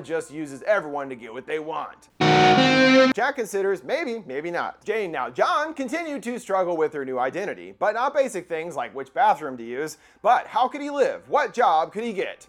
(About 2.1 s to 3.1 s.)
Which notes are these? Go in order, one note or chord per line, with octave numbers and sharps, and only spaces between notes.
D#3 F#4
C4